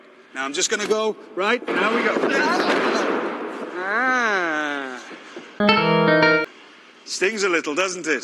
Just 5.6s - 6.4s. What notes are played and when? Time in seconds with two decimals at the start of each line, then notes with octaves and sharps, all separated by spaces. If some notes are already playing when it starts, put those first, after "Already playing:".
Already playing: G#3
5.69 A4
5.77 E3 A#4
6.08 D#4
6.23 A#4